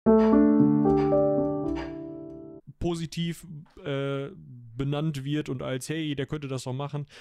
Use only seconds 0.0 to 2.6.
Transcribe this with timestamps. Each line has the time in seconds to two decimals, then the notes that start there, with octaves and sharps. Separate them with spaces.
0.06 A3
0.32 D4
0.60 D3
0.85 G4
1.12 D5
1.38 D4
1.64 E4